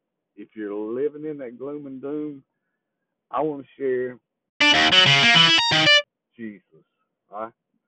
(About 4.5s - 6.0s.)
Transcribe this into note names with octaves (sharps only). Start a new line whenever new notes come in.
D4
D#2
F#3
C#3
A#3
E3
E4
A#5
D#3
D5